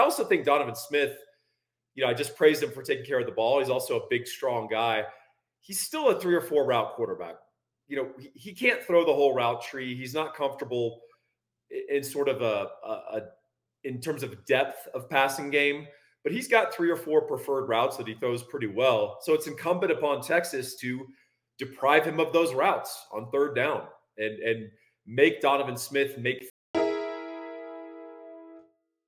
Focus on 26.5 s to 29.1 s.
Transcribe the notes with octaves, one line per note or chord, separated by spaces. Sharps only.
E4 G#4 A#4 E5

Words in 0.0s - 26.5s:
also think Donovan Smith, you know, I just praised him for taking care of the ball. He's also a big, strong guy. He's still a three or four route quarterback you know, he, he can't throw the whole route tree. He's not comfortable in sort of a, a, a in terms of depth of passing game. but he's got three or four preferred routes that he throws pretty well. So it's incumbent upon Texas to deprive him of those routes on third down and and make Donovan Smith make